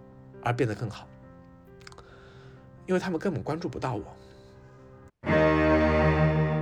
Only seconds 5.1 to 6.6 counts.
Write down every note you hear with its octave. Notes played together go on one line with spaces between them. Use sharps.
D#2 D#3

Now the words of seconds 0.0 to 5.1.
而变得更好，因为他们根本关注不到我，